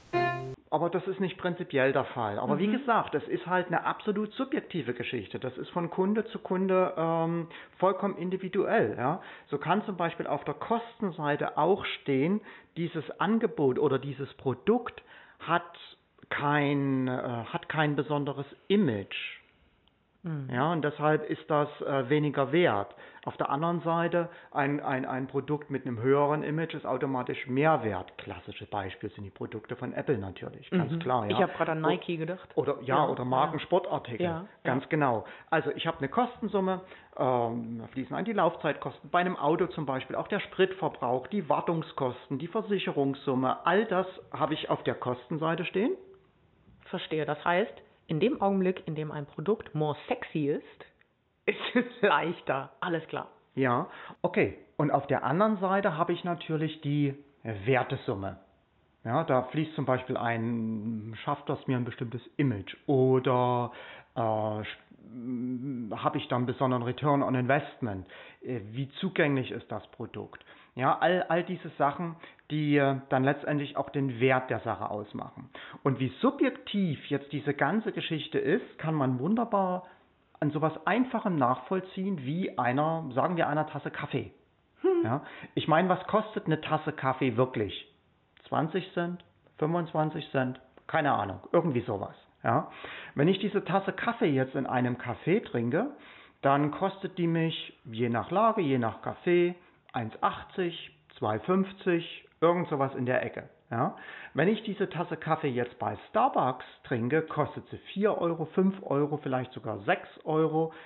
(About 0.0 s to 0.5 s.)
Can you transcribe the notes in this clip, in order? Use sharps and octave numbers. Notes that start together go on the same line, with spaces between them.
C3 F4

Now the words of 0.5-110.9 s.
Aber das ist nicht prinzipiell der Fall. Aber mhm. wie gesagt, das ist halt eine absolut subjektive Geschichte. Das ist von Kunde zu Kunde ähm, vollkommen individuell. Ja? So kann zum Beispiel auf der Kostenseite auch stehen, dieses Angebot oder dieses Produkt hat kein, äh, hat kein besonderes Image. Mhm. Ja, und deshalb ist das äh, weniger wert. Auf der anderen Seite, ein, ein, ein Produkt mit einem höheren Image ist automatisch mehr wert. Klassische Beispiele sind die Produkte von Apple natürlich, ganz mhm. klar. Ja. Ich habe gerade an Nike gedacht. Oder ja, ja oder Markensportartikel, ja, ganz genau. Also ich habe eine Kostensumme, ähm, fließen ein die Laufzeitkosten, bei einem Auto zum Beispiel auch der Spritverbrauch, die Wartungskosten, die Versicherungssumme, all das habe ich auf der Kostenseite stehen. Verstehe. Das heißt, in dem Augenblick, in dem ein Produkt more sexy ist, ist es leichter. Alles klar. Ja, okay. Und auf der anderen Seite habe ich natürlich die Wertesumme. Ja, da fließt zum Beispiel ein, schafft das mir ein bestimmtes Image oder Äh, habe ich dann besonderen Return on Investment? Äh, wie zugänglich ist das Produkt? Ja, all, all diese Sachen, die äh, dann letztendlich auch den Wert der Sache ausmachen. Und wie subjektiv jetzt diese ganze Geschichte ist, kann man wunderbar an sowas Einfachem nachvollziehen wie einer, sagen wir, einer Tasse Kaffee. Hm. Ja, ich meine, was kostet eine Tasse Kaffee wirklich? 20 Cent? 25 Cent? Keine Ahnung, irgendwie sowas. Ja, wenn ich diese Tasse Kaffee jetzt in einem Café trinke, dann kostet die mich je nach Lage, je nach Kaffee 1,80, 2,50, irgend sowas in der Ecke. Ja? Wenn ich diese Tasse Kaffee jetzt bei Starbucks trinke, kostet sie 4 Euro, 5 Euro, vielleicht sogar 6 Euro.